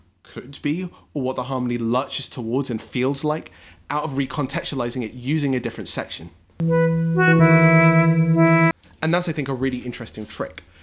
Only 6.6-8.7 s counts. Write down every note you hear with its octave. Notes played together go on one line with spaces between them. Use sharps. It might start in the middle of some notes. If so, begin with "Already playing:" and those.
Already playing: E3
B4
F#4
E3
D#3 E4
E4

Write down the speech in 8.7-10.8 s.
And that's, I think, a really interesting trick.